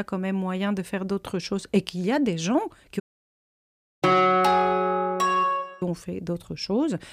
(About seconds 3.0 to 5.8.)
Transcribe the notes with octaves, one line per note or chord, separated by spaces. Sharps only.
F#3
G#4
C#5